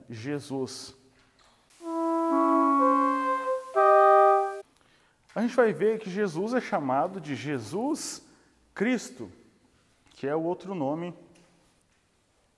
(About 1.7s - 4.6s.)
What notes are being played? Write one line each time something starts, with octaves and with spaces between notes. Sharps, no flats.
E4
C#4
C5
G4 D#5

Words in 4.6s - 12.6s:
A gente vai ver que Jesus é chamado de Jesus Cristo, que é o outro nome